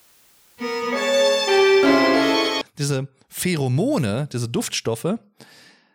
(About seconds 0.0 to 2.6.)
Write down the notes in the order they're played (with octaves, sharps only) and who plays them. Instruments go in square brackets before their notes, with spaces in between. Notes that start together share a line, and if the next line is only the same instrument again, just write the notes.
[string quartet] B3 A#4
[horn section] G#3 C#5 [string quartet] A5
[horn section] G4
[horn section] C3 F4 [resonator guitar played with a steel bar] C#4 E4 G#4 [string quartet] C5
[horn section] A4 [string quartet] D#5 C#6